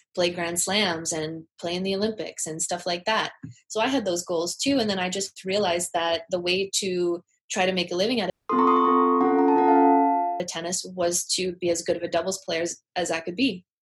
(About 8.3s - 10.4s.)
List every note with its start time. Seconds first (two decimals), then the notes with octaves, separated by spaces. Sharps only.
8.49 C4 F4 A4 C6 D#6
8.58 A#5 C#6
8.67 C6 D#6
8.76 A#5 C#6
8.85 C4 F4 A4
9.21 C#4 F4 A4 F#5 A#5
9.39 A#5
9.48 A5
9.56 C#4 F4 A4 F#5
9.68 F5 A5